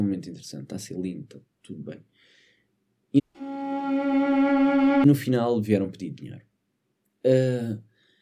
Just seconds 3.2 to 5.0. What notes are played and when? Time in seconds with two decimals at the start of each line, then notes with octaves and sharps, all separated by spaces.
3.40 C#4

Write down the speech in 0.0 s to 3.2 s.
um momento interessante, está a ser lindo, tudo bem. E